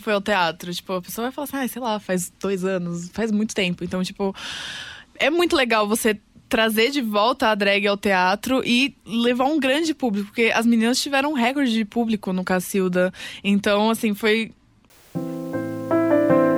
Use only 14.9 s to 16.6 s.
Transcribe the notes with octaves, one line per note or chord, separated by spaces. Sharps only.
E3 C4 C5
A2 C4 C5
A2 E4 E5
D4 D5
E3 C4 C5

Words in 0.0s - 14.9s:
foi ao teatro? Tipo, a pessoa vai falar assim, ah, sei lá, faz dois anos, faz muito tempo. Então, tipo, é muito legal você trazer de volta a drag ao teatro e levar um grande público, porque as meninas tiveram um recorde de público no Cacilda. Então, assim, foi